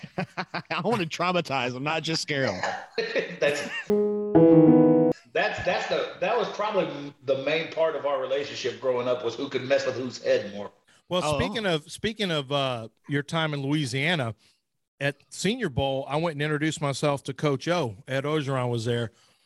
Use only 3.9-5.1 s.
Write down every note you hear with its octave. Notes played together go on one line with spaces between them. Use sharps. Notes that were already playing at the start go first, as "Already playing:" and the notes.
Already playing: G#3
E3
D#3
B3